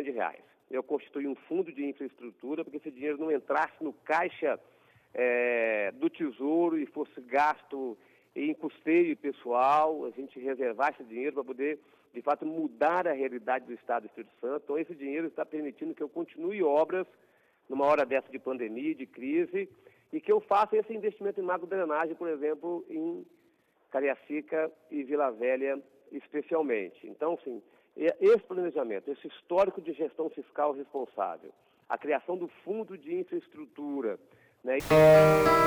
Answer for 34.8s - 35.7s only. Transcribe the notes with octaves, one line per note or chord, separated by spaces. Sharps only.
D#3
G3
E4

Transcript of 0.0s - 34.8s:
de reais eu constituí um fundo de infraestrutura para que esse dinheiro não entrasse no caixa é, do Tesouro e fosse gasto em custeio pessoal, a gente reservar esse dinheiro para poder, de fato, mudar a realidade do Estado do Espírito Santo. Então, esse dinheiro está permitindo que eu continue obras numa hora dessa de pandemia, de crise, e que eu faça esse investimento em mago-drenagem, por exemplo, em Cariacica e Vila Velha, especialmente. Então, sim, esse planejamento, esse histórico de gestão fiscal responsável, a criação do fundo de infraestrutura, né,